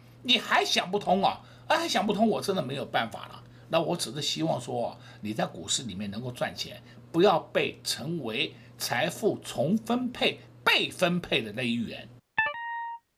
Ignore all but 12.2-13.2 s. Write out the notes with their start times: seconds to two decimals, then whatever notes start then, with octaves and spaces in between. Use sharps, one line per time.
12.38 A5
12.46 D5
12.54 A#5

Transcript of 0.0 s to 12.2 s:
你还想不通啊？啊，还想不通，我真的没有办法了。那我只是希望说你在股市里面能够赚钱，不要被成为财富重分配、被分配的那一员。